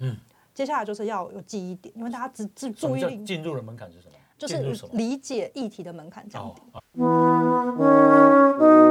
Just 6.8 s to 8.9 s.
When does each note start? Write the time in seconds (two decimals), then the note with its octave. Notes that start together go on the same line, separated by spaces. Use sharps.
6.97 E3 B3
7.77 D#3 C#4
8.59 B2 D#4